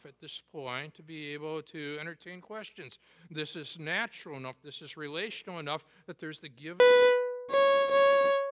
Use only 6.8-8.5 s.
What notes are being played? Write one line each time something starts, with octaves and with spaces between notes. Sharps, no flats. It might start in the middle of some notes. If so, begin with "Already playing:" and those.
Already playing: B4
C#5
C#5